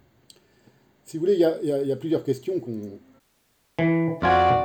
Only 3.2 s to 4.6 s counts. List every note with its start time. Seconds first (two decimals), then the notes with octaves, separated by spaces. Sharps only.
3.79 E3
4.22 F2 F4 F#4 D5 G#5